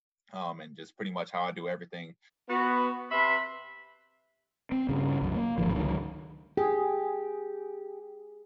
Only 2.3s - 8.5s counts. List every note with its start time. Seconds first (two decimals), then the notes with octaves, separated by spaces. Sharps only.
2.50 B3 F#4 B4
3.11 C3 B4 E5 B5 C6
4.72 C4
4.89 G2 C#3
5.21 C2 F#2
5.35 A#3
5.58 D1 G#1 D3 F3
5.74 C#2 D3 D#3 F#3
6.57 G4 G#4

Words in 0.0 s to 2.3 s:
um, and just pretty much how I do everything